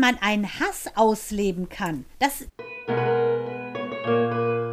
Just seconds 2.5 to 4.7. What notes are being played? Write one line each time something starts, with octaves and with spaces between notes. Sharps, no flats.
B4
B2 G#3 B3 A#4
B4
A#4
B4
C#5
C#5
A#2 A#3
B4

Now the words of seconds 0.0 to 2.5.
man einen Hass ausleben kann. Das,